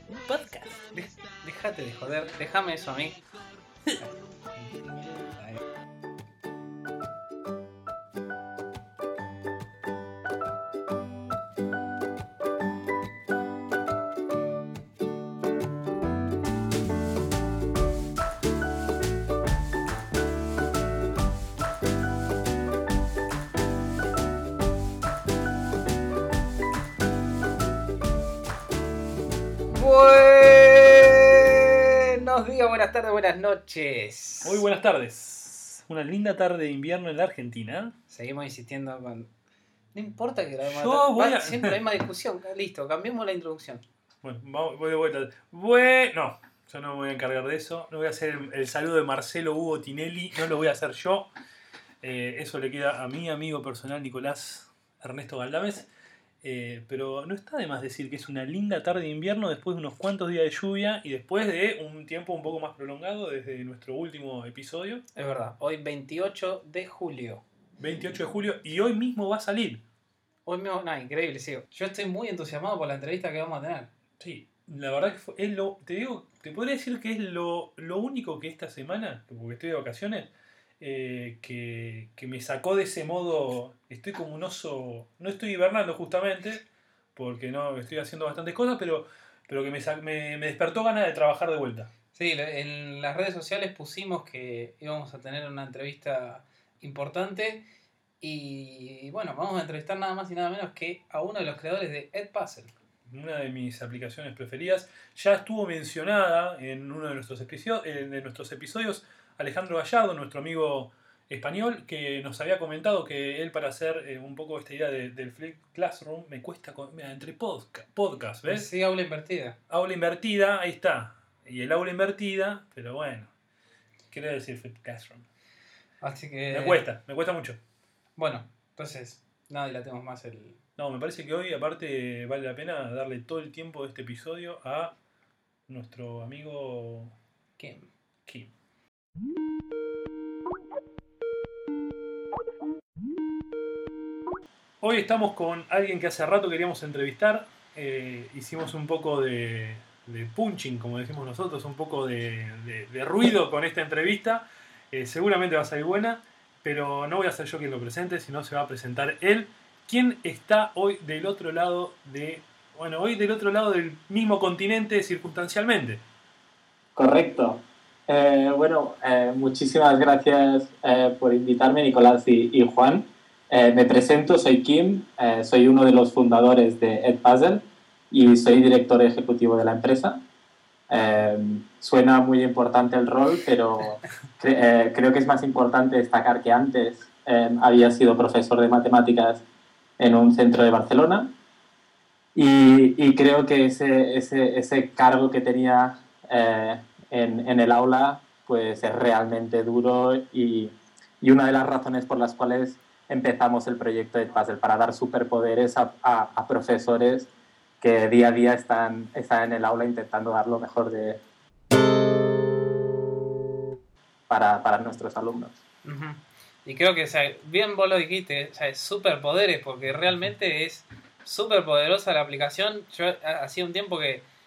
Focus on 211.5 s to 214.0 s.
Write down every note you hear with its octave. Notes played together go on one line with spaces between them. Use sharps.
C3 G#3 A4 D#5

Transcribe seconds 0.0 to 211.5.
Podcast. Déjate de joder, déjame eso a mí. buenas tardes, buenas noches. Muy buenas tardes. Una linda tarde de invierno en la Argentina. Seguimos insistiendo con. No importa que grabemos. Yo la- voy va a- Siempre la misma discusión. Listo, cambiemos la introducción. Bueno, voy de vuelta. Bueno, yo no me voy a encargar de eso. No voy a hacer el, el saludo de Marcelo Hugo Tinelli. No lo voy a hacer yo. Eh, eso le queda a mi amigo personal Nicolás Ernesto Galdames. Eh, pero no está de más decir que es una linda tarde de invierno después de unos cuantos días de lluvia y después de un tiempo un poco más prolongado desde nuestro último episodio, Es verdad, hoy 28 de julio. 28 de julio, y hoy mismo va a salir. Hoy mismo, no, increíble, sí. Yo estoy muy entusiasmado por la entrevista que vamos a tener. Sí, la verdad que fue- es lo, te digo, te podría decir que es lo, lo único que esta semana, porque estoy de vacaciones, eh, que, que me sacó de ese modo, estoy como un oso, no estoy hibernando justamente, porque no estoy haciendo bastantes cosas, pero, pero que me, me, me despertó ganas de trabajar de vuelta. Sí, en las redes sociales pusimos que íbamos a tener una entrevista importante y bueno, vamos a entrevistar nada más y nada menos que a uno de los creadores de Ed Puzzle. Una de mis aplicaciones preferidas. Ya estuvo mencionada en uno de nuestros, episo- de nuestros episodios Alejandro Gallardo, nuestro amigo español, que nos había comentado que él para hacer eh, un poco esta idea de- del Flip Classroom me cuesta, con- mira, entre podca- podcast, ¿ves? Sí, aula invertida. Aula invertida, ahí está. Y el aula invertida, pero bueno. ¿Qué quiere decir Flip Classroom? Así que... Me cuesta, me cuesta mucho. Bueno, entonces, nada, dilatemos más el... No, me parece que hoy aparte vale la pena darle todo el tiempo de este episodio a nuestro amigo ¿Qué? Kim. Hoy estamos con alguien que hace rato queríamos entrevistar. Eh, hicimos un poco de, punching, como decimos nosotros, un poco de, ruido con esta entrevista. Eh, seguramente va a salir buena, pero no voy a ser yo quien lo presente, sino se va a presentar él. ¿Quién está hoy del otro lado de. Bueno, hoy del otro lado del mismo continente circunstancialmente? Correcto. Eh, bueno, muchísimas gracias por invitarme, Nicolás y Juan. Eh, me presento, soy Kim, eh, soy uno de los fundadores de EdPuzzle y soy director ejecutivo de la empresa. Eh, suena muy importante el rol, pero cre- eh, creo que es más importante destacar que antes eh, había sido profesor de matemáticas en un centro de Barcelona y, y creo que ese, ese, ese cargo que tenía eh, en, en el aula pues es realmente duro y, y una de las razones por las cuales empezamos el proyecto de Puzzle para dar superpoderes a, a- a profesores que día a día están, están en el aula intentando dar lo mejor de,